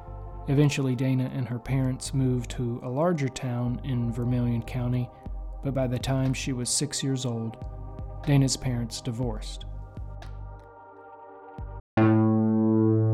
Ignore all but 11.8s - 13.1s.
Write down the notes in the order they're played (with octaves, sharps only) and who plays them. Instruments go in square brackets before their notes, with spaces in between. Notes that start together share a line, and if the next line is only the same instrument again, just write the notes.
[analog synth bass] A2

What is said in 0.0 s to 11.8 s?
Eventually, Dana and her parents moved to a larger town in Vermilion County, but by the time she was six years old, Dana's parents divorced.